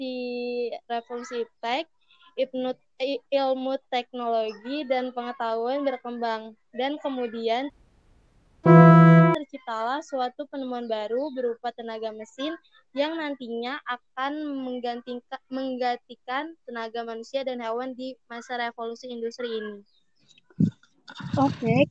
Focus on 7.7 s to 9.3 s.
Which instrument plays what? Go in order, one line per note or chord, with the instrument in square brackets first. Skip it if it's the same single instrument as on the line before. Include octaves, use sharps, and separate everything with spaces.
[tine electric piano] E3 F4 [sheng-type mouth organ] E4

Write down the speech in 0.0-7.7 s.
di revolusi iptek ilmu, teknologi dan pengetahuan berkembang dan kemudian